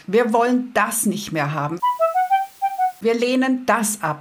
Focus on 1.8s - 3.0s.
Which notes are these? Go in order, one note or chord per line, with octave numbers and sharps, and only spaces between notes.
B5
E5
F#5
G5
G5
F#5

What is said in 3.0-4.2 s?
Wir lehnen das ab.